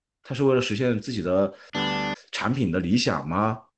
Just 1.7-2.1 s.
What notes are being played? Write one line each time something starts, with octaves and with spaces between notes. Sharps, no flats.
D2 D3 G3 B3 D4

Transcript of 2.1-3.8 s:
产品的理想吗？